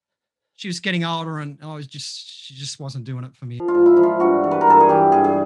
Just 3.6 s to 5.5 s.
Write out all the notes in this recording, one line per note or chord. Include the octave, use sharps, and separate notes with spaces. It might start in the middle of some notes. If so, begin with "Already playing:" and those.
Already playing: F3
F4
G#2
E4
F3 E4
F4
G2 F#4
E3
B4
A#4
G2 A4
G#4
E3 G4
G2 G#4
G#4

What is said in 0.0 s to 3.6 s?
she was getting older, and I was just, she just wasn't doing it for me